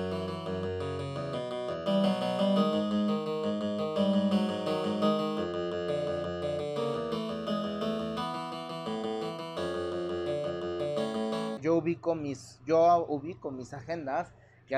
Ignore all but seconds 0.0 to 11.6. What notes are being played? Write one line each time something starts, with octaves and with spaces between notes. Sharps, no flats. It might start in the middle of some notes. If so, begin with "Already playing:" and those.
Already playing: F#2 F#3
E3
E3
F#2
F#2
C#3
C#3
E2
B2
B2
E2
E2 G3
B2 F#3
B2 F#3
B2 G3
D#3 G#3
G#2
G#2
D#3
D#3
G#2
G#2
D#3
G#2 G3
G#2
G#2 F#3
G#2
D#3 F#3
G#2
D#3 G#3
D#3
F2
F2
F2
D3
F2
F2
D3
D3
C#3 A#3
E2
E3 A3
E2
E2 G#3
E2
E2 A3
E2
E3 B3
E3
E3
E3
A2
A2
E3
E3
F2 C#4
F2
F2
F2
D3
F2
F2
D3
A2 C#4
A2
E3 C#4